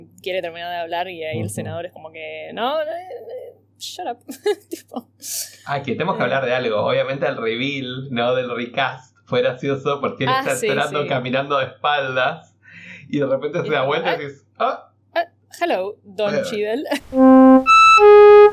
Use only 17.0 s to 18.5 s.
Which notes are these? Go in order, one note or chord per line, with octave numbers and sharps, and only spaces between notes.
C4
E6
G#4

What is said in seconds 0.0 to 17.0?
quiere terminar de hablar y ahí el senador es como que, no, shut up. tipo. Ah, que tenemos que hablar de algo. Obviamente el reveal, ¿no? Del recast fue gracioso porque él ah, está esperando caminando de espaldas y de repente se da vuelta y dices, ah, ah hello, Don Cheadle.